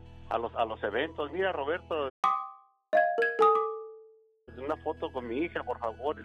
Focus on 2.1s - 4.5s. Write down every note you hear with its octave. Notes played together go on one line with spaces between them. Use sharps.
G5 C6 D6 D#6
D#5 F5 G#6
A#4 G#6
A4 G#5 D#6
D6